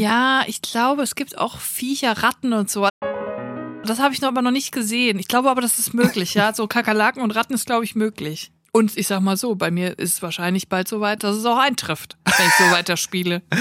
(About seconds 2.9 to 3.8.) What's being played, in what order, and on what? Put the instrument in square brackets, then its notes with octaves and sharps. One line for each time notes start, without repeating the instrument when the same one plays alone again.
[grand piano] G#3 [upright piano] C#5
[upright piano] B4
[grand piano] G#3
[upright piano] D#5
[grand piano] B2
D#4